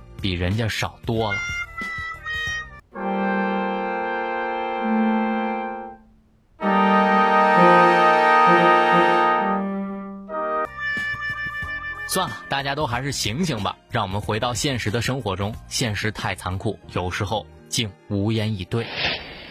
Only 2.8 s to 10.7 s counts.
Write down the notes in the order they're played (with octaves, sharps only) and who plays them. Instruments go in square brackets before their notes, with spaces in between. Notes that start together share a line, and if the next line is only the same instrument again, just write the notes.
[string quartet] G3 [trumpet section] A#3 F4 A4 C5 G5
[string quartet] A3
[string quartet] G3 [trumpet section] A#3 D#4 A4 D#5 G5
[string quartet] G3
F3
F3
F3
G3
[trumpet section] A#3 D#4 G4 A#4 D#5